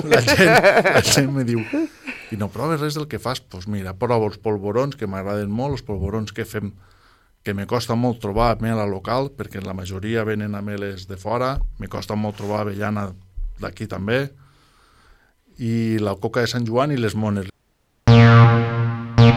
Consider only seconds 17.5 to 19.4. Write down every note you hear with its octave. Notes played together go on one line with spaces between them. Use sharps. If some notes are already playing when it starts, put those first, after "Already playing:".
A#2
A#2